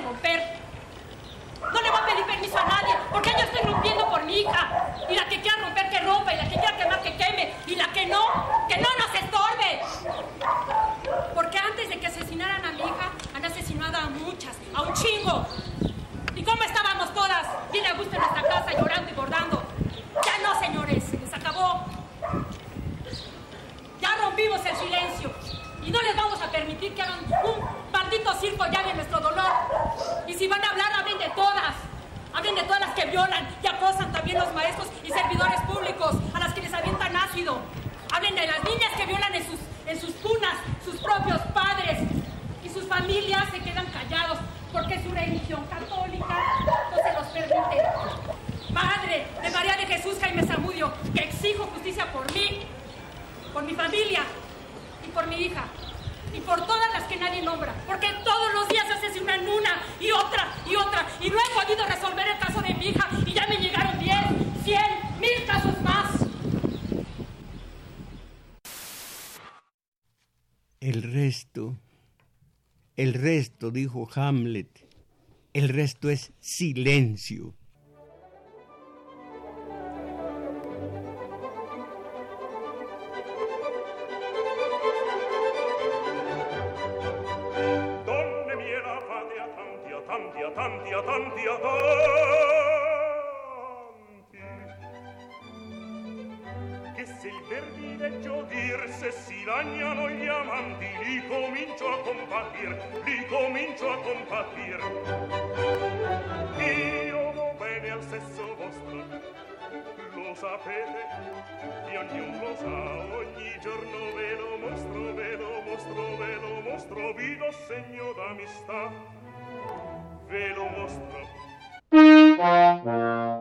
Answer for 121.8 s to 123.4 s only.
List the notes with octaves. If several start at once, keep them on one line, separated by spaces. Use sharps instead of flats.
D#4
F3
A#2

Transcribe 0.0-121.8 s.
romper. No le voy a pedir permiso a nadie, porque yo estoy rompiendo por mi hija. Y la que quiera romper, que rompa. Y la que quiera quemar, que queme. Y la que no, que no nos estorbe. Porque antes de que asesinaran a mi hija, han asesinado a muchas, a un chingo. ¿Y cómo estábamos todas? Bien a gusto en nuestra casa, llorando y bordando. Ya no, señores, se acabó. Ya rompimos el silencio. Y no les vamos a permitir que hagan un maldito circo ya de nuestro dolor. Y si van a hablar, hablen de todas. Hablen de todas las que violan y acosan también los maestros y servidores públicos, a las que les avientan ácido. Hablen de las niñas que violan en sus, en sus cunas, sus propios padres. Y sus familias se quedan callados porque su religión católica no se los permite. Padre de María de Jesús Jaime Zamudio, que exijo justicia por mí, por mi familia por mi hija. Y por todas las que nadie nombra. Porque todos los días asesinan una y otra y otra. Y no he podido resolver el caso de mi hija. Y ya me llegaron 10, 100, mil casos más. El resto, el resto, dijo Hamlet, el resto es silencio. Segno d'amistà. Ve lo mostro,